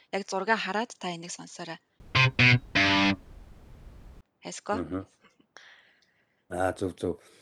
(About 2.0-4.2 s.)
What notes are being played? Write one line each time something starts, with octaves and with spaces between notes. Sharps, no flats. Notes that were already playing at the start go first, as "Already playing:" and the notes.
C3
B2
G2